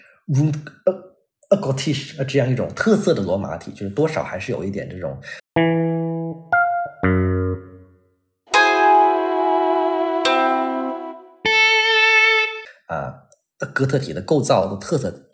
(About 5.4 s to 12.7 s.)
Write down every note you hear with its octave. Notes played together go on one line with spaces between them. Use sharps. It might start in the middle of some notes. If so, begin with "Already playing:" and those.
E3
F5
F#2
E4 F#4 G#4 C5 G#5
C4
A4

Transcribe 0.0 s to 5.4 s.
Root 呃 呃 Gothic 呃这样一种特色的罗马体，就是多少还是有一点这种